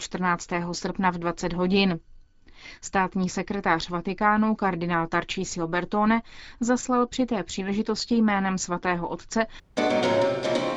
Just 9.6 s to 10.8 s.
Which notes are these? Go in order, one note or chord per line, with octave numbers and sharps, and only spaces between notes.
G#3 B3 D4 F#4 A4
G#2 B2 D#3 F#3
F#2 A2 C#3 F3 F#3
C3
A#2 E3 F3 G3 G#3
C#3 F3 C4 D4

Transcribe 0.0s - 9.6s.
14. srpna v 20 hodin. Státní sekretář Vatikánu kardinál Tarcísio Bertone zaslal při té příležitosti jménem svatého otce